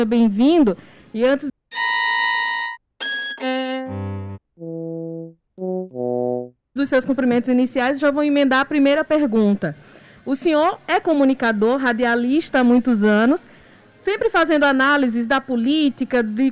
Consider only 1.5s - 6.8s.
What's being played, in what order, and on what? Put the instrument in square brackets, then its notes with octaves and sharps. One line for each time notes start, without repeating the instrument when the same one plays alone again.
[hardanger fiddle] A#5 B5
[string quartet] G#6
C4
G2
[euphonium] E3
F#3
B2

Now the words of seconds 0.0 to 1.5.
bem-vindo. E antes